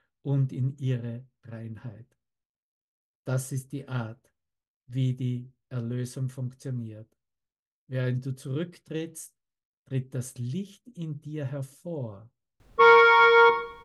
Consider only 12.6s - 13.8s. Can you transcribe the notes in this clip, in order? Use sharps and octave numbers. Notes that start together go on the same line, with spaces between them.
A#4 C#6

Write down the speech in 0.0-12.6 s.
und in ihre Reinheit. Das ist die Art, wie die Erlösung funktioniert. Während du zurücktrittst, tritt das Licht in dir hervor